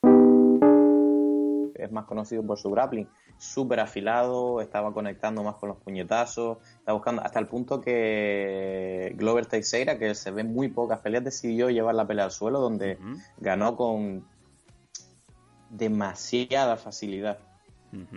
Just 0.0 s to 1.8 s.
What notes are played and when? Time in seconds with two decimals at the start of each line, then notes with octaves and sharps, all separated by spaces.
0.04 B3 D#4 G4
0.62 D4 G#4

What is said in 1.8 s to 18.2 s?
es más conocido por su grappling, súper afilado, estaba conectando más con los puñetazos, estaba buscando hasta el punto que Glover Teixeira, que se ve muy pocas peleas, decidió llevar la pelea al suelo, donde ganó con demasiada facilidad.